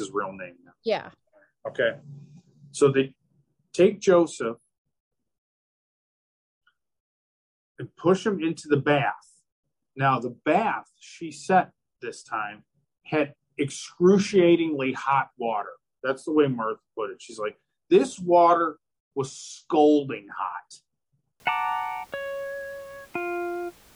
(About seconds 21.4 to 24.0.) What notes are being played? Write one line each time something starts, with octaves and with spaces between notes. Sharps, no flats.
F#5 A5 A#5 D6
C#5
F4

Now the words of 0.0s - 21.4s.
his real name now. yeah Okay. So they take Joseph and push him into the bath. Now, the bath she set this time had excruciatingly hot water. That's the way Martha put it. She's like, this water was scalding hot.